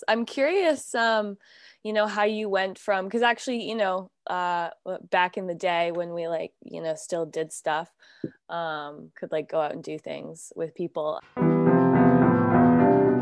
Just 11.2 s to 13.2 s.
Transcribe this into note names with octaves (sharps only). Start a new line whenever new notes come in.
E3 G3 B3
C3 F3 C4
E2 C3 F3 B3
A2 F3 B3
E2 B2 B3 F4
C3 G3 D4 F4
B2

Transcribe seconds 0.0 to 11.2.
I'm curious, um, you know, how you went from because actually, you know, uh, back in the day when we like, you know, still did stuff, um, could like go out and do things with people.